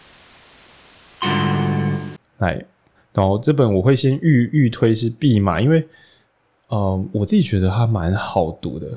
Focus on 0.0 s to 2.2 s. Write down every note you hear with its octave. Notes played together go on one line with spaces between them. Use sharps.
G#2 D3 G3 F4 F#4 C6